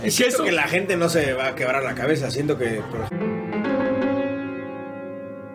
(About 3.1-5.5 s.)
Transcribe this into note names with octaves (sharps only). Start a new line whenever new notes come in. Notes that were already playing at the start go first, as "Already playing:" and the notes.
Already playing: E3 F3 G3
A3
G#3
C#4
C4
C#4
C4
C#4